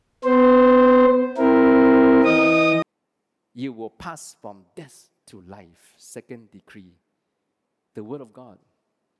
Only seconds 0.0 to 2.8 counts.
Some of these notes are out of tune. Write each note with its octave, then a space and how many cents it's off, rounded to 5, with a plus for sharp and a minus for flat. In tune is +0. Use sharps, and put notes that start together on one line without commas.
B3 +35 C5 +0
C4 +0 E4 +0 A#4 +0
E3 -20 D#5 +0 D#6 -20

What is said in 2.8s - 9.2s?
you will pass from death to life. Second decree. The word of God.